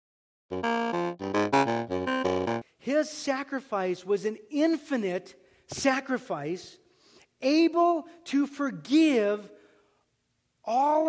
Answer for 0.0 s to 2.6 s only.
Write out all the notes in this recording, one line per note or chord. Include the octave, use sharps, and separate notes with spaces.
F#2
A#3
F3
G2
G#2
C#3
A#2
F#2
C4
F#2
A#2